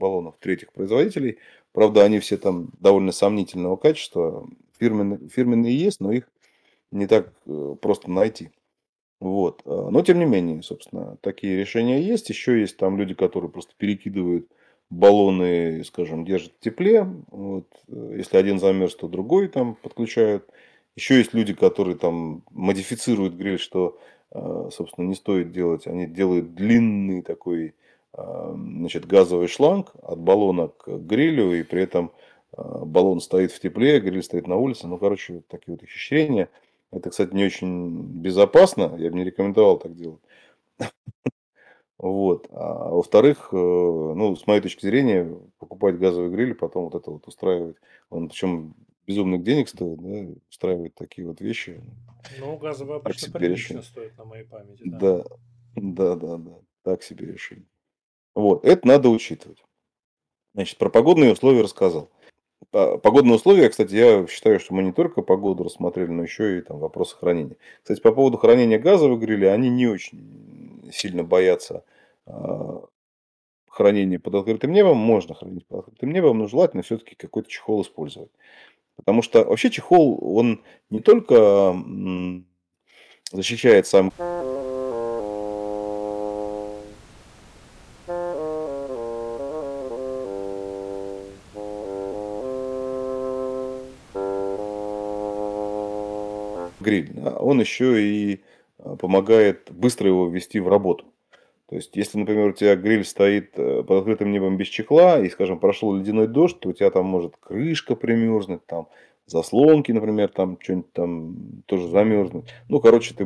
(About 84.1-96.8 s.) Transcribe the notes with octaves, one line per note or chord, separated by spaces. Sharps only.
F3
C3
C#3
C3
A#2
G#2
F3
C#3
D#3
C#3
C3
A#2
C#3
D#3
C#3
C3
A#2
C3
G2
G#2
G2
G#2
C3
G2
G#2
F2